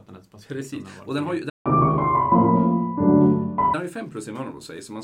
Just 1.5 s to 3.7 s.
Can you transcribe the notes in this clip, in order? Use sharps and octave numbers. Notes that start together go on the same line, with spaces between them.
C#2 C3 D#3 D6
C#6
C6
B5
A2 F3 A#3 C#4 F4 B5
G2 D3 F#3 A3 D4
B5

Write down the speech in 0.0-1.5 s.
att den är så pass Precis. Och den har ju, den